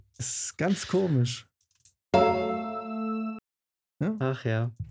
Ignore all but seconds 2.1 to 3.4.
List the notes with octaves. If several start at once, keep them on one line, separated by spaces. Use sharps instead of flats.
A3 F#4 C#5 F5 A#5 E6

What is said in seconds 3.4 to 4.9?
Ach ja.